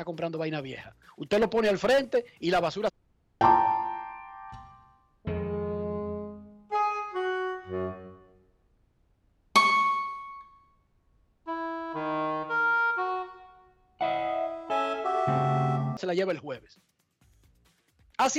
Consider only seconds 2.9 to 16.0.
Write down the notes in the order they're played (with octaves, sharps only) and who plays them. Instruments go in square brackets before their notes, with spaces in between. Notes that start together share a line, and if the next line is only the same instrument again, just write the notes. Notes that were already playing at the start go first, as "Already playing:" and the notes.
[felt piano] G5 A5 A#5 C6 D6
[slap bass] F2 D#3 [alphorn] G#3
[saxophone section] G#4
F#4
F#2
[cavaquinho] C#6
[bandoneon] E4
D#3
A#4
F#4
[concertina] E4 [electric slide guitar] D#5 E5 F#5
[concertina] C#4 E5 G#5 [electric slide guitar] A4
[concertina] F#4 G4 E5
[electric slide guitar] C#3 A3 C4